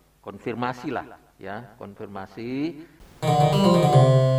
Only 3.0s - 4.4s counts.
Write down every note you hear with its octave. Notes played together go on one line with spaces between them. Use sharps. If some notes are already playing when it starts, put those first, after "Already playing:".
D#3
D3
D#3
G3
F3
D#3
D3
C3